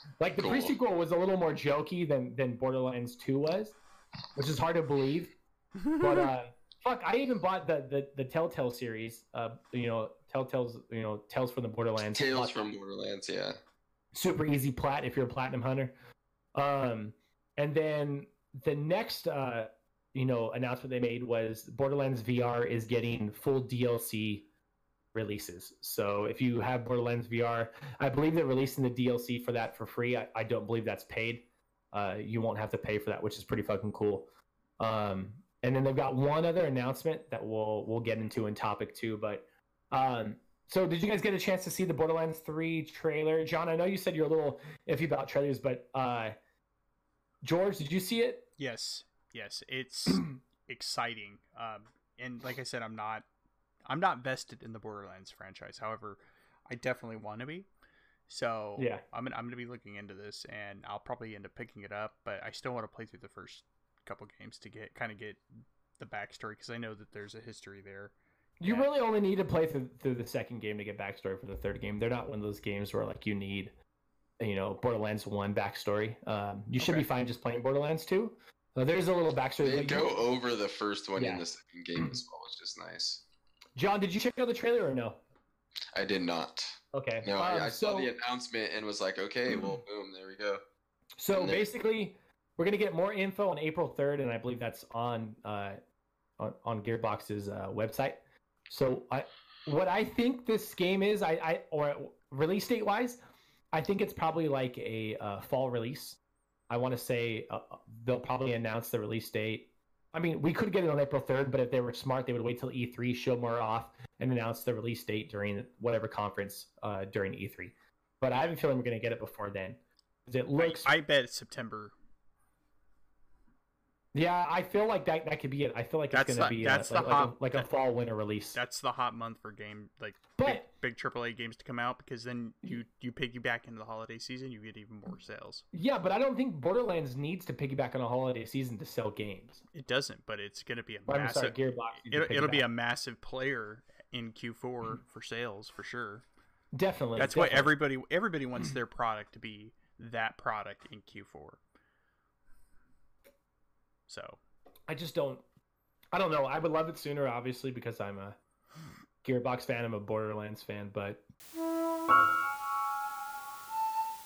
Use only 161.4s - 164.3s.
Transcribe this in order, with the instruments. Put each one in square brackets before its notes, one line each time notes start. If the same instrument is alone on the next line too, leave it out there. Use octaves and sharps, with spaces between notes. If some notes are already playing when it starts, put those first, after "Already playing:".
[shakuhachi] E4
[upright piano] C#6 E6 F6
[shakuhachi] G#5
A5